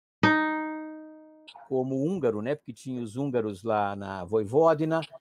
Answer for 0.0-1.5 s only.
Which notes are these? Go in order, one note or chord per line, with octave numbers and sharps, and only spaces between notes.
D#4